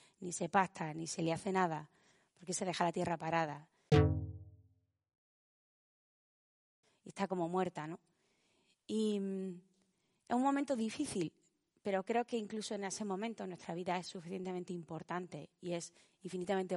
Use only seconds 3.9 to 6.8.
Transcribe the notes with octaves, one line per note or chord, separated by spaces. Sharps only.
F2 G#2 D3